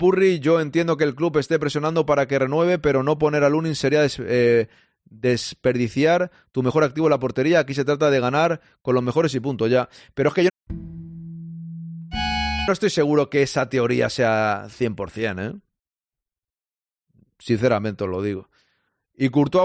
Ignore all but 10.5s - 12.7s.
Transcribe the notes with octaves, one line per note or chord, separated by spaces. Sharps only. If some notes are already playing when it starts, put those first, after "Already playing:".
E3
D2 F#5 G#5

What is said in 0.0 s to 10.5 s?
Purri, yo entiendo que el club esté presionando para que renueve, pero no poner a Lunin sería eh, desperdiciar tu mejor activo en la portería. Aquí se trata de ganar con los mejores y punto ya. Pero es que yo